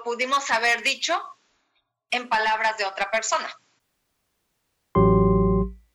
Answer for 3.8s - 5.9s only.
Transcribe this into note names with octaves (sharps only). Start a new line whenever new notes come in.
A1 F#3 G4 C6